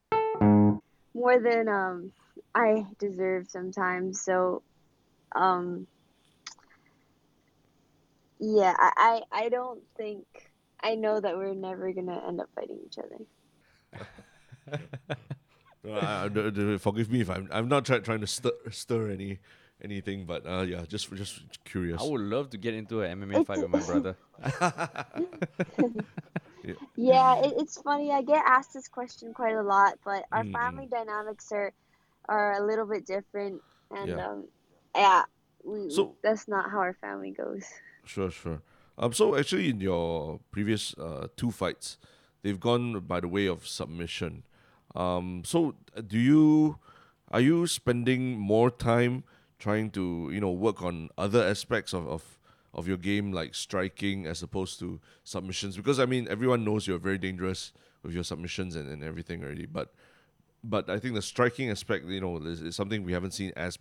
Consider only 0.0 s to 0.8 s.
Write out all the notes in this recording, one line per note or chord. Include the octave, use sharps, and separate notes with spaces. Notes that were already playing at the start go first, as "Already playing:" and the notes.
A4
G#2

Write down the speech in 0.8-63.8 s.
more than um I deserve sometimes. So um yeah, I I, I don't think I know that we're never gonna end up fighting each other. I- I- forgive me if I'm I'm not try, trying to stir stir any anything, but uh, yeah, just just curious. I would love to get into an MMA fight with my brother. Yeah, it, it's funny. I get asked this question quite a lot, but our Mm, family dynamics are are a little bit different, and Yeah. um, yeah, we, So- that's not how our family goes. Sure, sure. Um, so actually, in your previous uh, two fights, they've gone by the way of submission. Um, so uh, do you are you spending more time trying to you know work on other aspects of, of of your game like striking as opposed to submissions? Because I mean, everyone knows you're very dangerous with your submissions and, and everything already, but but I think the striking aspect, you know, is, is something we haven't seen as